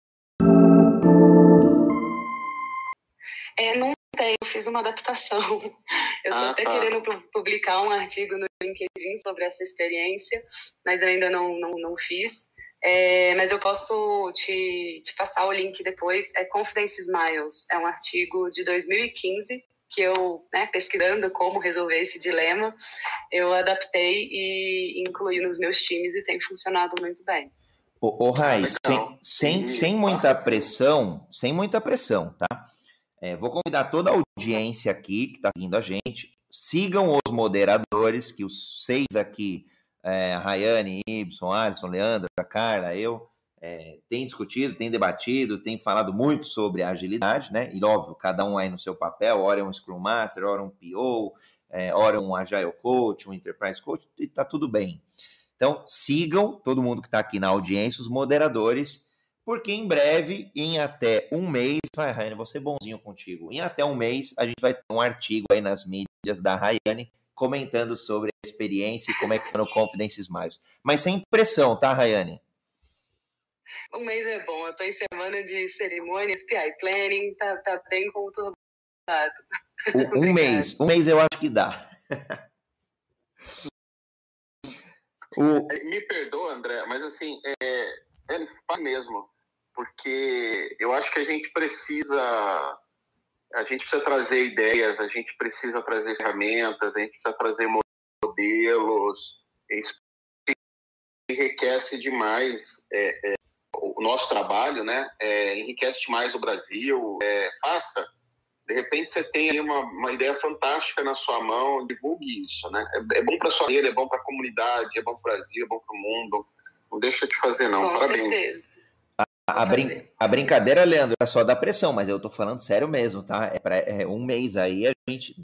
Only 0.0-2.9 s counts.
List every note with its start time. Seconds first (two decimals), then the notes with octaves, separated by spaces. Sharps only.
0.40 F3 A3 A#3 C#4 G4 E5
1.03 F3 A#3 C4 D4 E4 A4
1.62 A#3 D4 E4
1.90 C6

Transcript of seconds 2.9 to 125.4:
É, não tem. Eu fiz uma adaptação. Eu estou ah, até tá. querendo publicar um artigo no LinkedIn sobre essa experiência, mas eu ainda não, não, não fiz. É, mas eu posso te, te passar o link depois. É Confidence Smiles, é um artigo de 2015 que eu, né, pesquisando como resolver esse dilema, eu adaptei e incluí nos meus times e tem funcionado muito bem. Ô, ô Rai, sem, sem, sem muita pressão, sem muita pressão, tá? É, vou convidar toda a audiência aqui que está vindo a gente, sigam os moderadores, que os seis aqui é, a Rayane, Ibson, Alisson, Leandro, a Carla, eu, é, tem discutido, tem debatido, tem falado muito sobre a agilidade, né? E óbvio, cada um aí no seu papel, ora é um Scrum Master, ora um PO, é, ora um Agile Coach, um Enterprise Coach, e tá tudo bem. Então, sigam todo mundo que está aqui na audiência, os moderadores, porque em breve, em até um mês, vai, Rayane, vou ser bonzinho contigo. Em até um mês, a gente vai ter um artigo aí nas mídias da Rayane comentando sobre a experiência e como é que foi no Confidence Smiles. Mas sem pressão, tá, Rayane? Um mês é bom. Eu tô em semana de cerimônias, PI Planning, tá, tá bem conturbado. Um, um mês, um mês eu acho que dá. o... Me perdoa, André, mas assim, é, é faz mesmo, porque eu acho que a gente precisa a gente precisa trazer ideias, a gente precisa trazer ferramentas, a gente precisa trazer modelos. Isso enriquece demais é, é, o nosso trabalho, né? É, enriquece demais o Brasil. É, faça. De repente você tem ali uma, uma ideia fantástica na sua mão, divulgue isso, né? É, é bom para sua família, é bom para a comunidade, é bom para o Brasil, é bom para o mundo. Não deixa de fazer, não. Com Parabéns. Certeza. A, brin a, brincadeira, Leandro, é só da pressão, mas eu tô falando sério mesmo, tá? É, pra, é um mês aí, a gente.